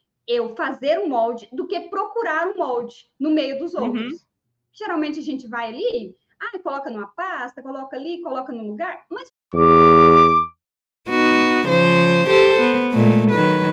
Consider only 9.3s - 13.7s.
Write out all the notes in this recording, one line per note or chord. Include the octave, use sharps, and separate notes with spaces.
E2 D6
B3 D#4 F#4
C#3 F3 C5
G4 A4 C5
B3
A#2 G#3 A3
D#3 F#3 B4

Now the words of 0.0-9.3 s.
eu fazer um molde do que procurar um molde no meio dos uhum. outros. Uhum. Geralmente a gente vai ali, ah, coloca numa pasta, coloca ali, coloca no lugar, mas